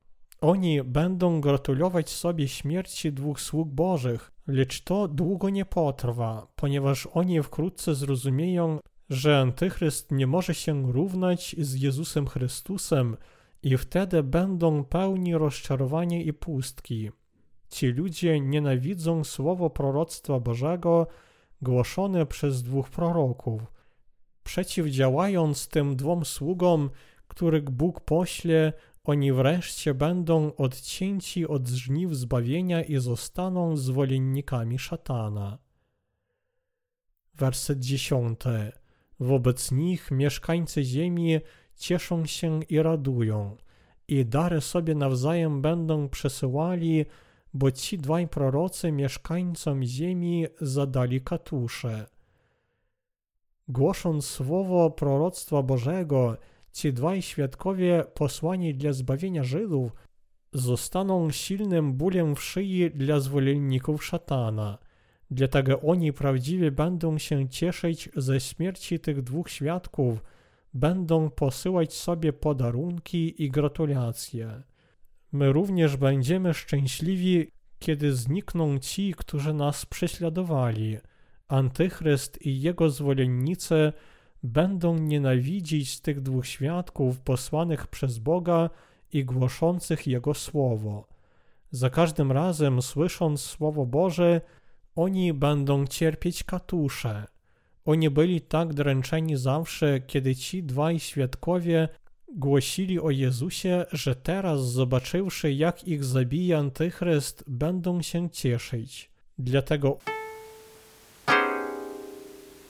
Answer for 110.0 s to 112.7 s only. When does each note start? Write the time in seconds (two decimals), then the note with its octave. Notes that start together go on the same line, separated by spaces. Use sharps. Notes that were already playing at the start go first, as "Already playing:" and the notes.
110.07 A4
111.28 B3 C#4 D#4 G4 G#4 C5